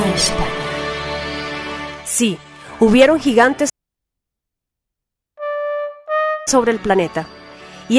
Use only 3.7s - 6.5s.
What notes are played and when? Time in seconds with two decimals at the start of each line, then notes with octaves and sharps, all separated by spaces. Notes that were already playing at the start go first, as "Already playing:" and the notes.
5.40 D5
6.08 D#5